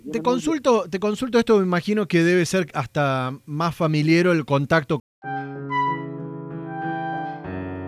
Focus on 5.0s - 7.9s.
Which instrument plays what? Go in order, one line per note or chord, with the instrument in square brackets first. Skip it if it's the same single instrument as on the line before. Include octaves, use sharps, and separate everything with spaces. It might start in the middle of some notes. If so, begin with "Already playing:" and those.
[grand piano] C#3 [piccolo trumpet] G5
[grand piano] C#3
[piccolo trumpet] B5
[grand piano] E3
E3
E3
[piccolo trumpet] G5
[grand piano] E3
D3
F#2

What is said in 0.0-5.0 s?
Te, consulto, te consulto esto, me imagino que debe ser hasta más familiar el contacto